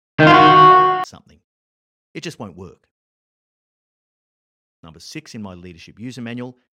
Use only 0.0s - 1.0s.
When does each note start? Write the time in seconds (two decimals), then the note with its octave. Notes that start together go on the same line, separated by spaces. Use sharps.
0.20 D#3
0.27 F4
0.34 F#4